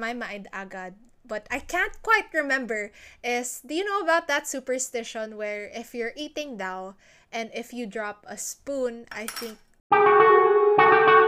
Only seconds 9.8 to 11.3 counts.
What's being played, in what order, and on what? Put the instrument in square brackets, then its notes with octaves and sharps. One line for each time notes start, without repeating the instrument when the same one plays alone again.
[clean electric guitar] G4 [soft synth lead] G#4
[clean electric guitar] F#4
[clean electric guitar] F#4 [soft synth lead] A4
[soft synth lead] G#4
G4
G#4
[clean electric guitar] F#4 [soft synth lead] A4
[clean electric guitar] G4
F#4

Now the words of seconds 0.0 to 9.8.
my mind agad, but I can't quite remember, is do you know about that superstition where if you're eating daw and if you drop a spoon, I think